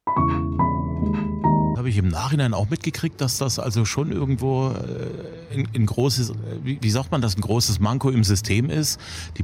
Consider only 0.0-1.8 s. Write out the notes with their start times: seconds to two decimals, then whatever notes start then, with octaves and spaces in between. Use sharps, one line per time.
0.07 B5
0.16 E1 E2 C#3 E3 C#6
0.59 E1 E2 C#3 E3 B5
1.01 D#2 D#3 G#3
1.44 D#2 D#3 G#3 A#5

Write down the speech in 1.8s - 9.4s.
habe ich im Nachhinein auch mitgekriegt, dass das also schon irgendwo äh, ein, großes, wie, wie sagt man das, ein großes Manko im System ist. Die